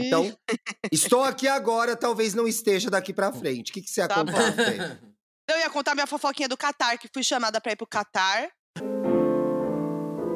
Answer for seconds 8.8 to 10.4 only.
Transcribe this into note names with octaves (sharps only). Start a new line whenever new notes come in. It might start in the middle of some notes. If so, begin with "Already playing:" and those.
Already playing: G#3 C4 A4
D3 F3 A3 C4 F4
E3 A3 D4
F3 B3 E4 G#4 B4